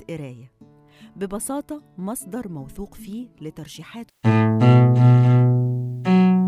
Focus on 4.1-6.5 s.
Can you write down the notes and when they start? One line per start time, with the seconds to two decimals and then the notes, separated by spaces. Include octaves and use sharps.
4.25 A2
4.61 B2
4.97 B2
6.05 F#3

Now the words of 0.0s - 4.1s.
قراية. ببساطة مصدر موثوق فيه لترشيحات